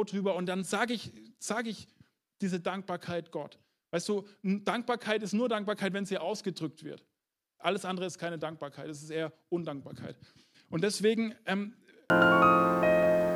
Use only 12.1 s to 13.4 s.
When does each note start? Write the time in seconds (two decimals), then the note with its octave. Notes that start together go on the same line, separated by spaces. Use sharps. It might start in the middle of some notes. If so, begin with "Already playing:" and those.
Already playing: A2 F3 C4 D#4 F6 F#6
12.22 F6
12.32 C#6
12.42 D#6
12.83 D#5
13.03 D#5